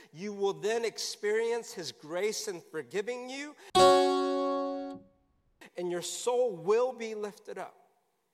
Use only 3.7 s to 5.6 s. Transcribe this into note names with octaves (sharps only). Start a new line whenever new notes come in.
C#4 F#4